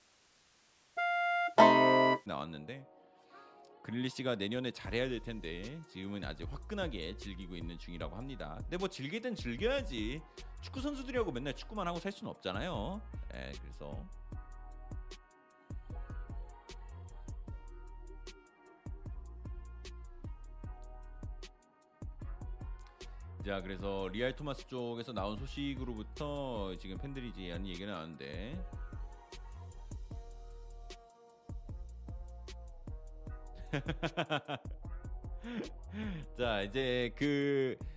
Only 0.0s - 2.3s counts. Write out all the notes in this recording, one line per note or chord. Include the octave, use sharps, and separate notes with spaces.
F5
C3 A3 D#4 C5 B5